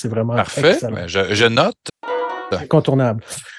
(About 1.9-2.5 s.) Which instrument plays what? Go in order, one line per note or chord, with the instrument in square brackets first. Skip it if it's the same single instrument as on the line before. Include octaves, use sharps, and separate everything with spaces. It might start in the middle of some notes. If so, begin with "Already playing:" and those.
[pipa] A#4
B2 A#3 D#4 B4
A#4
F#4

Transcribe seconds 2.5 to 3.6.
Incontournable.